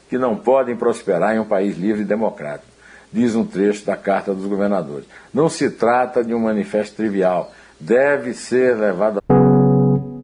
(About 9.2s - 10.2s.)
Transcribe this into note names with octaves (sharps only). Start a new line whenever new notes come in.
C#3 F#3 B3 G#4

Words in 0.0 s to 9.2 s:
que não podem prosperar em um país livre e democrático. diz um trecho da Carta dos Governadores. Não se trata de um manifesto trivial, deve ser levado